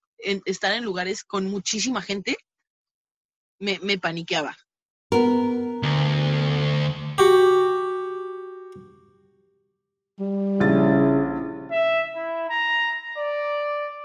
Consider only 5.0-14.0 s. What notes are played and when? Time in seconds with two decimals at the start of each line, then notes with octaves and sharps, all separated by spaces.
5.12 B3 A#4
5.83 D2
7.18 F#4 G4
10.20 G3
10.60 A#1 C#3 E4 A6
11.71 E5
12.15 E4
12.49 A#5
13.18 D5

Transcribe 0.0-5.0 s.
en- estar en lugares con muchísima gente me, me paniqueaba.